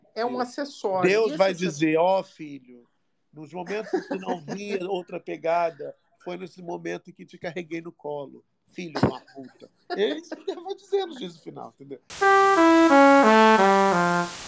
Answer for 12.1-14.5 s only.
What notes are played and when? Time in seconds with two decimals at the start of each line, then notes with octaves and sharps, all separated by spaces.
12.21 G4
12.57 E4
12.90 C#4
13.23 A3
13.58 G3
13.92 F3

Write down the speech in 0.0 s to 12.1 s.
É um acessório. Deus vai acessório- dizer, ó filho, nos momentos que não vinha outra pegada, foi nesse momento em que te carreguei no colo. Filho de uma puta. É isso que Deus vai dizer no juízo final, entendeu?